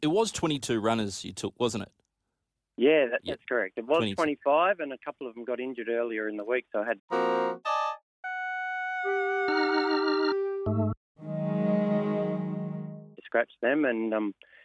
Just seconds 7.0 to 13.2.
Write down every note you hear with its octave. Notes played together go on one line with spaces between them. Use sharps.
F3 A#3 C4 F#4 A#5
D5 D#5 G#5 A5
F#5
G4
D#4 F6
G#2 A3
D#3 F#3 G#3